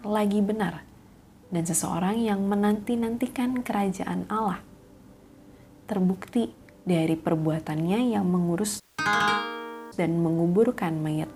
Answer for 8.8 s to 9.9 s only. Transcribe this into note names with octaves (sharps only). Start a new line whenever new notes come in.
D#4
G#3
A#3
G#3
A#4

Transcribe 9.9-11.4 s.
dan menguburkan mayat